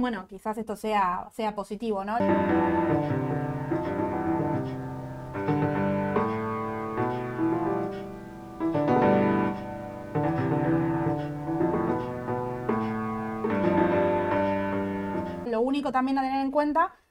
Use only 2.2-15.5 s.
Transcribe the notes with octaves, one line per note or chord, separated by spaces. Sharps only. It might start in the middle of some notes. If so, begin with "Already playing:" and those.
Already playing: G2 G3
F2 F3
E2 E3
D3
C3
D3
F2 F3
G2 G3
F2 F3
E2 E3
E2 E3
D3
C3
G2 G3
D3
D3
G2 G3
A2 A3
B2 B3
E3 E4
F3 F4
G3 G4
E3 E4
D3 D4
B2 B3
A3
G2 G3
D3
E2 E3
C3
D3
E2 E3
D3
E2 E3
F2 F3
A2 A3
B2 B3
B2 B3
A2 A3
A3
G2 G3
F2 F3
F2 F3
G2 G3
G2 G3
G2 G3
F2 F3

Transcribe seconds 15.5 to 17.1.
Lo único también a tener en cuenta,